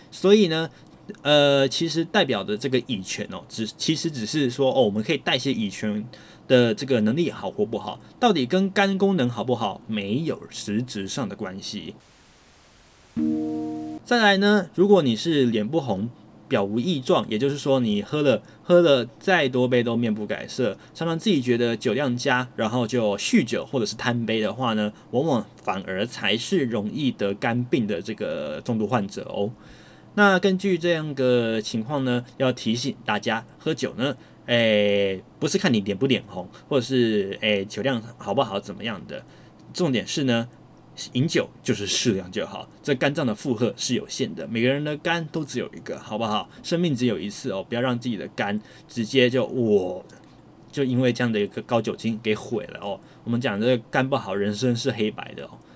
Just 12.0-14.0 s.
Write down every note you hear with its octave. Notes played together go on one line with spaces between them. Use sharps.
A#3 D#4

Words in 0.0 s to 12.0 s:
所以呢，呃，其实代表的这个乙醛哦，只其实只是说哦，我们可以代谢乙醛。的这个能力好或不好，到底跟肝功能好不好没有实质上的关系。